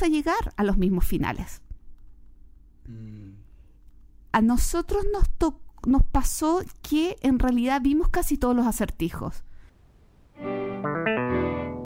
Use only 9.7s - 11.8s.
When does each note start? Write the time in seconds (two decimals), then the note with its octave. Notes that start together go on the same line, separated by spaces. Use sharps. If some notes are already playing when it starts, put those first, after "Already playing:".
10.40 B2 G3 D4 G4
10.84 D3
10.95 E3
11.06 A3
11.17 B2
11.28 E2 D3 A3 D4 F#4